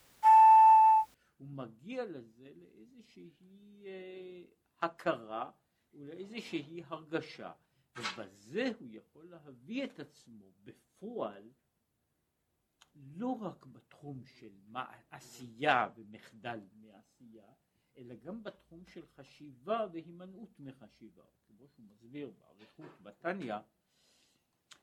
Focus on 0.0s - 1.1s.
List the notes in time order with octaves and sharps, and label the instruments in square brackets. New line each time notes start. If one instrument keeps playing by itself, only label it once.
[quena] A5